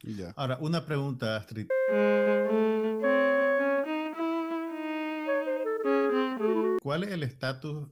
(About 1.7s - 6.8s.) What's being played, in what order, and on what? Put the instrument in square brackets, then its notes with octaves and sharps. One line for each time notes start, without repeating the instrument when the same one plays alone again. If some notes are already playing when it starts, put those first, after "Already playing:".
Already playing: [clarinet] C5
[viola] G#3
A3
[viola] C4 [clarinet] C#5
[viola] C#4
D#4
E4
D#4
[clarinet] C#5
C5
C5
A4
A4
[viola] C#4 [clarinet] G#4
[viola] C4
[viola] A3 [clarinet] G#4
[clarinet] F#4
E4
F#4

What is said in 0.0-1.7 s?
Ahora, una pregunta, Astrid.